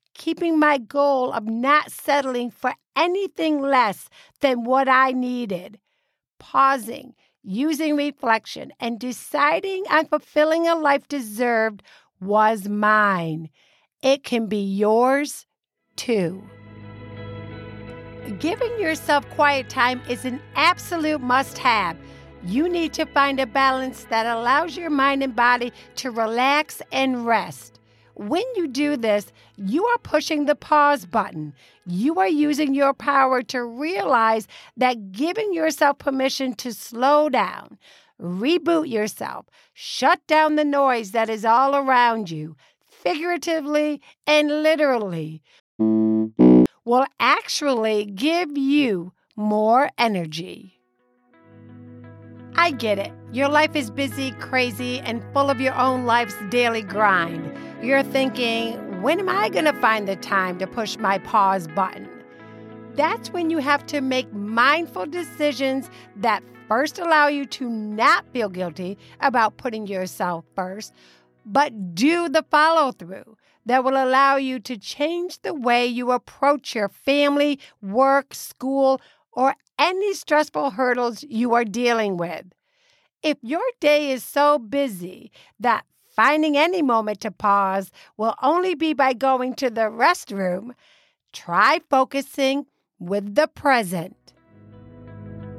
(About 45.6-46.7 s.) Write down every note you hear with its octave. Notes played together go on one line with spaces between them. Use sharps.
A2
B1